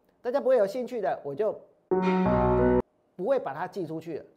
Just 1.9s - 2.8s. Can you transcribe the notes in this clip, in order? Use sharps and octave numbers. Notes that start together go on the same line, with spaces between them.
F#3
B1
B3